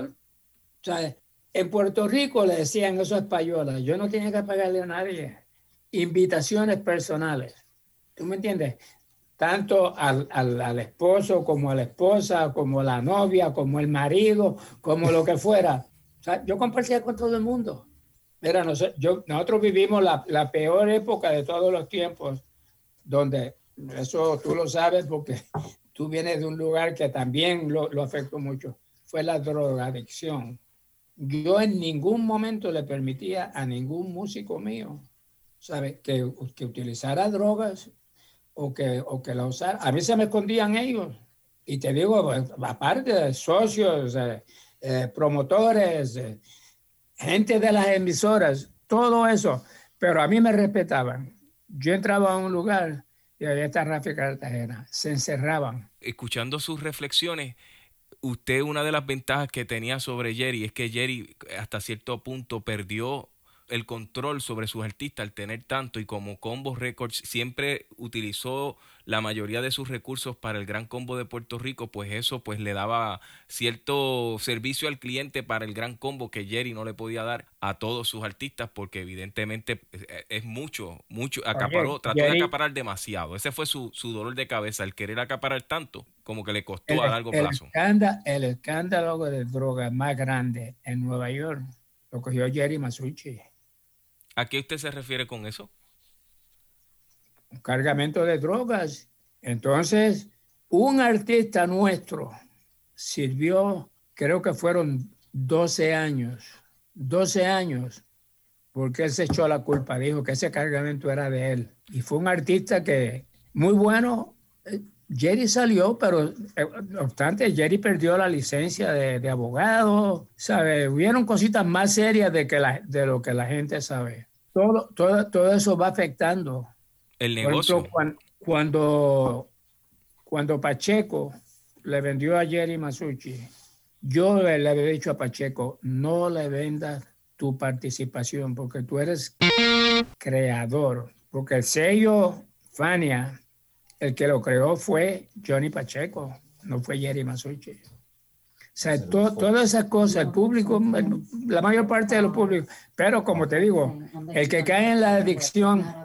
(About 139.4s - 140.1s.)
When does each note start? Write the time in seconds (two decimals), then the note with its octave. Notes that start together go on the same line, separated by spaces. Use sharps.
139.42 F3
139.50 A#4
139.58 A#3